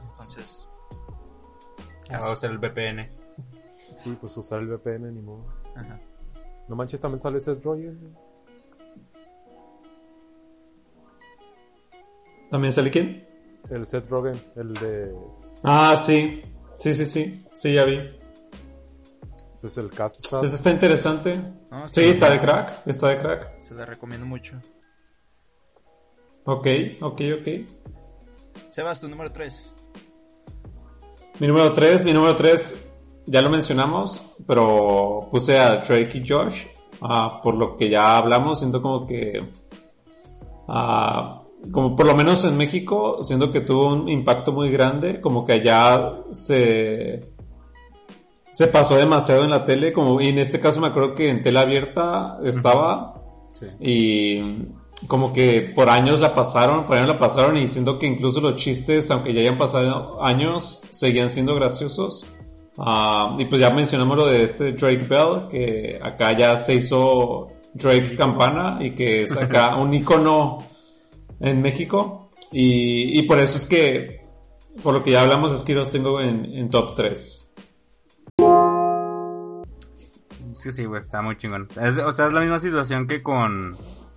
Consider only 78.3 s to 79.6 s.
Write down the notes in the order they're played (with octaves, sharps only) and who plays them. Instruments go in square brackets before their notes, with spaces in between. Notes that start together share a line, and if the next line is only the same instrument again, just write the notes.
[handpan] F4 G#4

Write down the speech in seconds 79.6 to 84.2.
Es que sí, güey, está muy chingón. Es- o sea, es la misma situación que con.